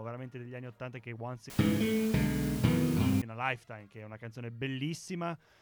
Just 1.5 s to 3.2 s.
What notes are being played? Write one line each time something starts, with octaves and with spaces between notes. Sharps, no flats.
G#2 C#3 E3
A3
B1 D3 G#3
F2 B2 D#3 E3
G2 C4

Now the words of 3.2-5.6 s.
in a Lifetime che è una canzone bellissima